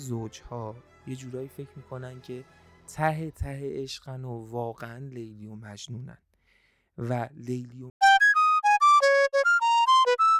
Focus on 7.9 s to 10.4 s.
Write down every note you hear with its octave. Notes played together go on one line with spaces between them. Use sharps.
G5
G#6
D#6
G#5
D6
C#5
C#5
F6
A#5
C6
B4
E6